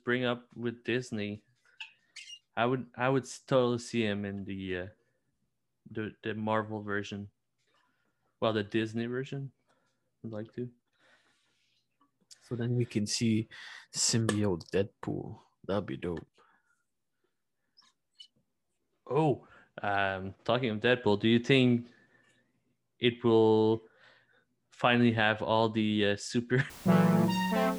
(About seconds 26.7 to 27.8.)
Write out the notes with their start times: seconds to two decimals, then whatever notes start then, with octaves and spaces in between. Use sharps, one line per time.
26.86 A#2 E3 F#3 A3
27.28 A#5
27.51 A3 C4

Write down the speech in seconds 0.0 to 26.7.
bring up with Disney, I would I would totally see him in the uh, the the Marvel version. Well, the Disney version. I'd like to. So then we can see symbiote Deadpool. That'd be dope. Oh, um, talking of Deadpool, do you think it will finally have all the uh, super